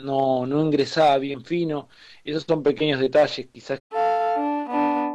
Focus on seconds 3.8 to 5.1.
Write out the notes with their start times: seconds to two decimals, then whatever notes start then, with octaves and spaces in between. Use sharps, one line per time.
3.93 A4 F5
4.37 D4
4.70 B3 D4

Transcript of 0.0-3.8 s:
no no ingresaba bien fino. Esos son pequeños detalles quizás